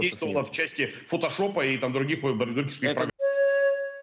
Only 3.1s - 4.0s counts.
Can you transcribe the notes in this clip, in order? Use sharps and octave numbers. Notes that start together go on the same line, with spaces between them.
C#5